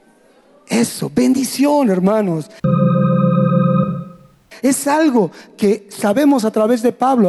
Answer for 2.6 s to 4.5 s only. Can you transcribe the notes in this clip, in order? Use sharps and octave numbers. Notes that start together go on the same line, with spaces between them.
C#3 E3 F3 G3 C5 D#6